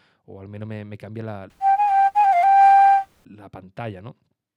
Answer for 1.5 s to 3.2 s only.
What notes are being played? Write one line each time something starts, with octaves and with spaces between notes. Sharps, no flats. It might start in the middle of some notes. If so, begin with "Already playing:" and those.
G5
G#5
G5
G#5
G5
F5
G5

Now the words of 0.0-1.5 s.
o al menos me, cambia